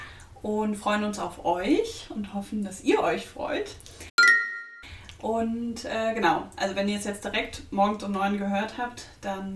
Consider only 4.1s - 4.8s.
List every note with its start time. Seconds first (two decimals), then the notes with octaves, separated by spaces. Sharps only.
4.18 F6
4.23 B6
4.28 A#6